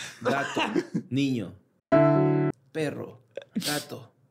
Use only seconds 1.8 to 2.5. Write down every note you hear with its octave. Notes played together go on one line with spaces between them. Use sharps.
D3 E4 E5
F#3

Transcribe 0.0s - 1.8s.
gato, niño,